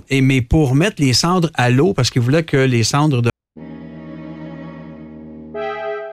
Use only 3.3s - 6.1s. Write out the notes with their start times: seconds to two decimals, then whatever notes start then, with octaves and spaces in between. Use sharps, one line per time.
3.56 D#2 E3 C#4 D#4
5.54 G#4 E5 G5